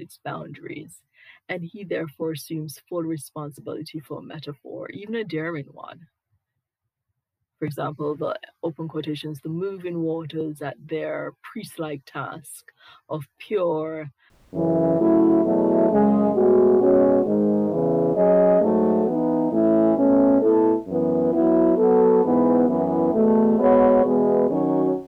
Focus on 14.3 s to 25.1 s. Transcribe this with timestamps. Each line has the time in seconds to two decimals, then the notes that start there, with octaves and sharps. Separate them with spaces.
14.52 F#2 C#3 E3
14.97 C#3 F#3 A3 E4
15.43 E2 B2 F#3 A3 E4
15.88 F#2 C#3 G#3
16.33 A2 G#3 B3 F#4
16.79 B2 G#3 C#4 F#4 C#5
17.24 G#2 D#3 G#3
17.70 E2 C#3 E3
18.14 F#3 C#4 G#4 D#5
18.60 G#2 F#3 A3
19.05 E3 B3 D#4
19.50 A2 E3 A3 C#4 E4
19.96 B2 A3 C#4
20.41 B2 A3 E4 A4
20.86 F#2 E3 B3
21.32 F#3 B3 E4
21.77 F#3 B3 F#4 A4
22.22 G#2 E3 B3
22.67 F#2 E3 B3 E4
23.13 E2 B2 A3
23.58 G#3 B3 F#4 C#5
24.04 E2 B2 G#3 B3
24.49 D#3 F#3 C#4 F#4 C#5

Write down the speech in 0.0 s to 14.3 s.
its boundaries, and he therefore assumes full responsibility for a metaphor, even a daring one for example, the open quotations, the moving waters at their priest like task of pure